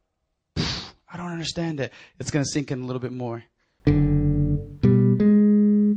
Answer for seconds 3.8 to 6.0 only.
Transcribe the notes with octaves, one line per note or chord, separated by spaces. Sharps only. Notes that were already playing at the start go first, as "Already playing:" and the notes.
F#1 D3
B2 G3
G#3